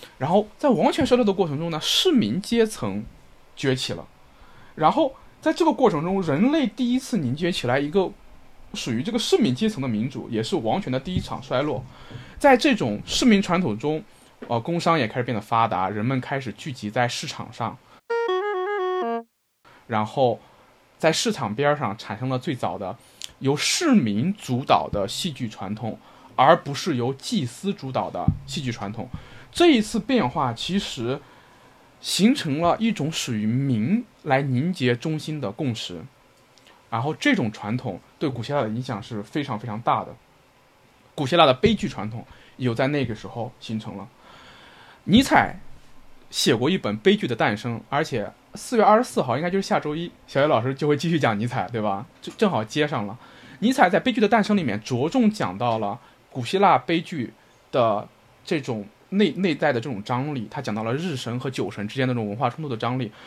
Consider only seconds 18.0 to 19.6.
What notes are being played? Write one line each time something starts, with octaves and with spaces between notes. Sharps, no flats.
A#4
F#4
G#4
F#4
G#4
F#4
A#3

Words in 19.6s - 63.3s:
然后在市场边上产生了最早的由市民主导的戏剧传统，而不是由祭司主导的戏剧传统。这一次变化其实形成了一种属于民来凝结中心的共识，然后这种传统对古希腊的影响是非常非常大的。古希腊的悲剧传统有在那个时候形成了。尼采写过一本《悲剧的诞生》，而且四月二十四号应该就是下周一，小叶老师就会继续讲尼采，对吧？就正好接上了。尼采在《悲剧的诞生》里面着重讲到了古希腊悲剧的这种内内在的这种张力，他讲到了日神和酒神之间的这种文化冲突的张力，